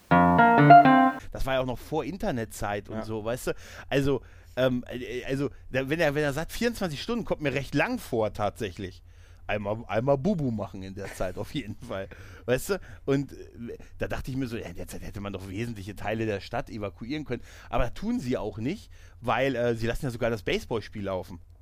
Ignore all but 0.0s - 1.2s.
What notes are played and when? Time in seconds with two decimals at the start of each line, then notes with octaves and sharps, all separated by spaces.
0.11 F2
0.38 A#3
0.58 D3
0.70 F5
0.85 C4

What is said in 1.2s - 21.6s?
Das war ja auch noch vor Internetzeit und ja. so, weißt du? Also, ähm, äh, also wenn er, wenn er sagt, 24 Stunden kommt mir recht lang vor tatsächlich einmal, einmal Bubu machen in der Zeit, auf jeden Fall. Weißt du? Und äh, da dachte ich mir so, ja, in der Zeit hätte man doch wesentliche Teile der Stadt evakuieren können. Aber tun sie auch nicht, weil äh, sie lassen ja sogar das Baseballspiel laufen.